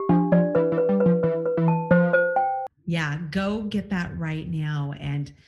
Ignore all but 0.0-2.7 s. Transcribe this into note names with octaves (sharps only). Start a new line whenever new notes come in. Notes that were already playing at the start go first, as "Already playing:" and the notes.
Already playing: G4
F3 D4
F3 D5
E3 B4
E3
B4
G3
B4
F3
E3 B4
B4
E3
A5
F3 C5
C5
G5